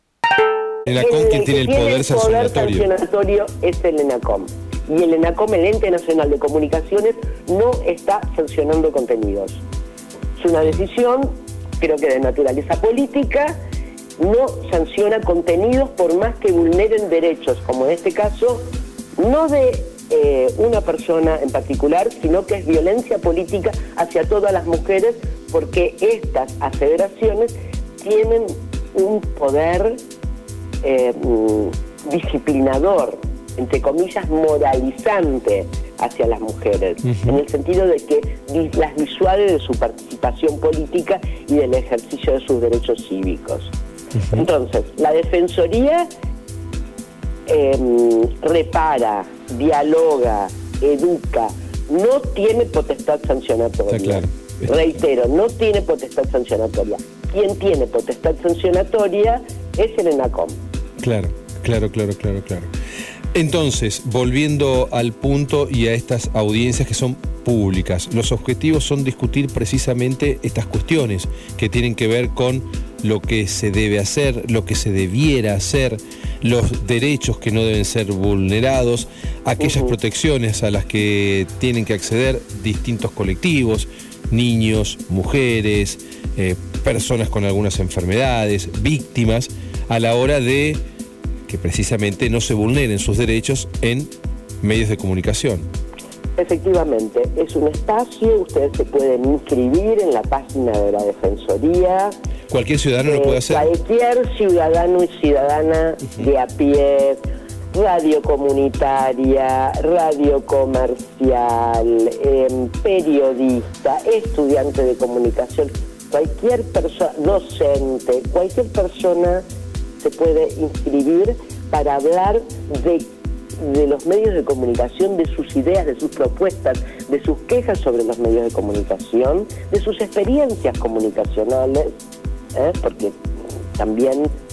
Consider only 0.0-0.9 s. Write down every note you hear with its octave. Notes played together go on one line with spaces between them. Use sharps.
A#5
G5
A4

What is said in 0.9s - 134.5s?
ENACOM quien tiene el poder, sancionatorio. es el ENACOM. Y el ENACOM, el Ente Nacional de Comunicaciones, no está sancionando contenidos. Es una decisión, creo que de naturaleza política, no sanciona contenidos por más que vulneren derechos, como en este caso, no de eh, una persona en particular, sino que es violencia política hacia todas las mujeres, porque estas aseveraciones tienen un poder eh, mm, disciplinador, entre comillas, moralizante hacia las mujeres, en el sentido de que las disuade de su participación política y del ejercicio de sus derechos cívicos. Entonces, la Defensoría em, repara, dialoga, educa, no tiene potestad sancionatoria. Reitero, no tiene potestad sancionatoria. Quien tiene potestad sancionatoria es el ENACOM. Claro, claro, claro, claro, claro. Entonces, volviendo al punto y a estas audiencias que son públicas, los objetivos son discutir precisamente estas cuestiones que tienen que ver con lo que se debe hacer, lo que se debiera hacer, los derechos que no deben ser vulnerados, aquellas protecciones a las que tienen que acceder distintos colectivos, niños, mujeres, eh, personas con algunas enfermedades, víctimas, a la hora de que precisamente no se vulneren sus derechos en medios de comunicación. Efectivamente, es un espacio, ustedes se pueden inscribir en la página de la Defensoría. Cualquier ciudadano lo puede hacer. Cualquier ciudadano y ciudadana de a pie, radio comunitaria, radio comercial, em, periodista, estudiante de comunicación, cualquier persona, docente, cualquier persona se puede inscribir para hablar de, de los medios de comunicación, de sus ideas, de sus propuestas, de sus quejas sobre los medios de comunicación, de sus experiencias comunicacionales, ¿eh? porque también